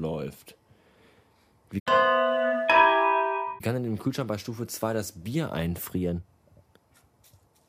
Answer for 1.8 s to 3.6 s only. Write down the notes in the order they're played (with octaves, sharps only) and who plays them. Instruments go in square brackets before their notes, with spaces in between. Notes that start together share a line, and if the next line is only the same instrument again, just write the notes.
[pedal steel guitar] B3 [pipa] C5 [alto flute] E5
[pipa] E4 [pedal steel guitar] G4 G#5 [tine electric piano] A#5 B5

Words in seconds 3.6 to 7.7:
kann denn im Kühlschrank bei Stufe 2 das Bier einfrieren?